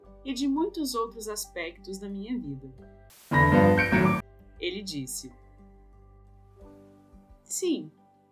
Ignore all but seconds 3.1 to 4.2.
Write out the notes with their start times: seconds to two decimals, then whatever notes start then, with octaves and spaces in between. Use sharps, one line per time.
3.31 E2 D3 B5 A#6
3.52 G2 F3 B3
3.78 G6 C#7 D7
3.92 G#1 A2 F#3
4.05 D6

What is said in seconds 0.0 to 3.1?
e de muitos outros aspectos da minha vida.